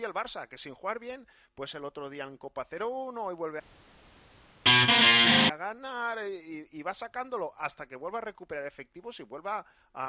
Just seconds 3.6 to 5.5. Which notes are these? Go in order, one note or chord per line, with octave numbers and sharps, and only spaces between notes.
B2
A#3 B4
A#3 F4
D#2 G#2